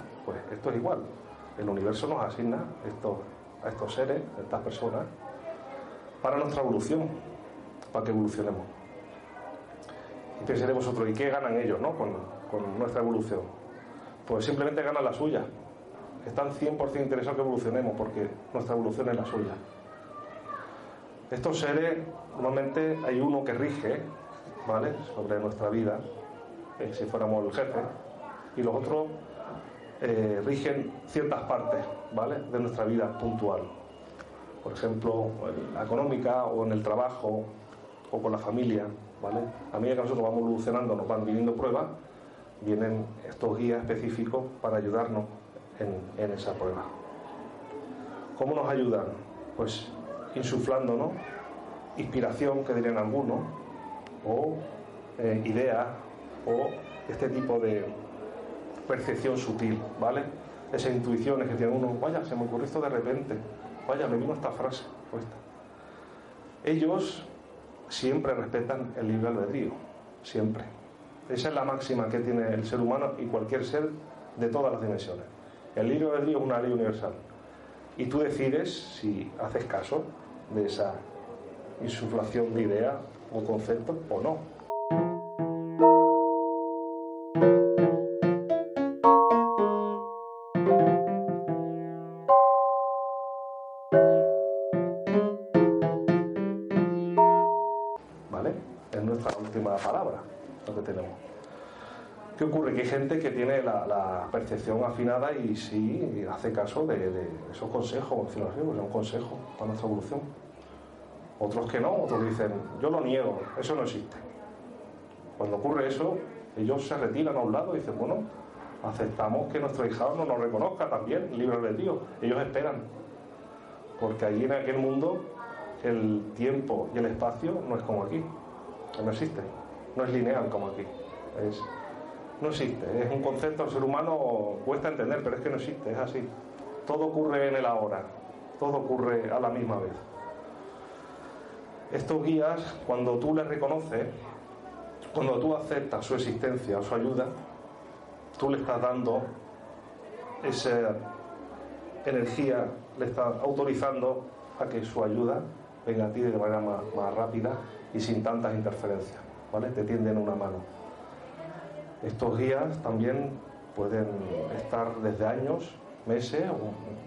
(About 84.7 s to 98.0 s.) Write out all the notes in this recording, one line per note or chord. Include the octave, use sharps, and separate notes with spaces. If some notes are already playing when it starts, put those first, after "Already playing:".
Already playing: G#4 E5 A#5
E3
F3
E3
E4 A#4 E5 A#5
E3
F3 F4 A#4 C#5
F3
E3
F3
E4
C#4
C#4 A#4 F5 A#5 C#6
A#3
G#3
F3
G3 G4 C5 F5
E3
F3
G3
F3
E3
C#5 G5 C6
E3 G4 C#5 E5
F3
G3
G#3
F3 E4 G#4 C5
E3
F3
G3
G3
F3
G#4 E5 A#5